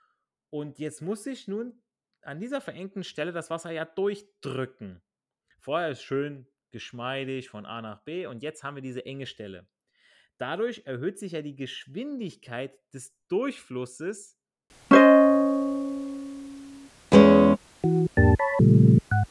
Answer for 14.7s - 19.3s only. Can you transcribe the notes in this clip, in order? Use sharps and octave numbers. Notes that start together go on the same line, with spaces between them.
C#4 C5 D#5
E2 G#3 C#4
E3 F#4
E2 G#2 A#3 D4 G4 A5
C#5 A5 B5
A#2 C#3 F3 G3 A3
G#2 F#5